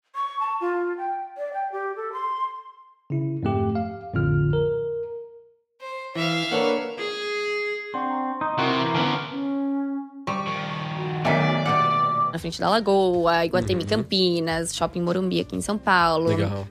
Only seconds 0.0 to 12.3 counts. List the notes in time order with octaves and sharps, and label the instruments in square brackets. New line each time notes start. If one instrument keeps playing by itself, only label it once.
[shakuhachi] C#6
A5
F4
G5
D5
G5
G4
A4
C6
[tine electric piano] C#3 E4
F2 G#2 A3 G4
F5
A#1 F2 A2 D3 F4 F6
A#4
[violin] C5
[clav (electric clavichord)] E3 [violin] E5 F5
[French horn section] A#3 D4 B4 [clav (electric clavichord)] A4 C#5 F#5
[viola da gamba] G#4
[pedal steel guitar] C4 [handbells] D4 D5 F#5 [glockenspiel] C6 C#6
[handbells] A#5
[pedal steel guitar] D#4
[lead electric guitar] C3 [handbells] E4 A#4 [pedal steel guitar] F#4 [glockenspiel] D7
[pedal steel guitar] E3 [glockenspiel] A#5 D6
[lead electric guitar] D3 B3 [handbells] C#4 F6 [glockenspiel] A5 C#6 D7
[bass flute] C#4
[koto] G3 [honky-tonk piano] C#6
[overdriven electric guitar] D#3 F3
[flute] F#4
[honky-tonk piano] B1 G#5 B6 [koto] D#3 A3 [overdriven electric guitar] D5
[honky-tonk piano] A#1 [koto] B2 G3 F#5 [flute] D6